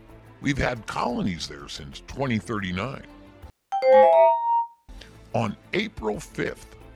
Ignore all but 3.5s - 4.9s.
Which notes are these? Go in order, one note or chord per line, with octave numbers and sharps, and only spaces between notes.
G5
C5
G#5
E5
A#5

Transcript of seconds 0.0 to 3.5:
We've had colonies there since 2039.